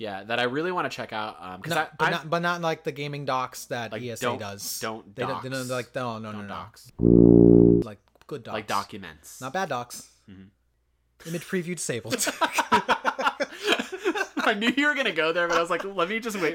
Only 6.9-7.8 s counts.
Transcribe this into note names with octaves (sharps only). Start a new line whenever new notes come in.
A#1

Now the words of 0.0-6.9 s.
Yeah, that I really want to check out. Um, because Not, I, but I not, but not like the gaming docs that Like, ESA don't- does. don't they don't, they don't like no, no, no, Don't no, docs.